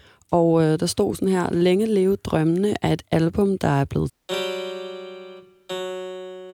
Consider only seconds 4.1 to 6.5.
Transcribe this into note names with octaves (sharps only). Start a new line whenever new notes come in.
F#3 G3 G4
F#3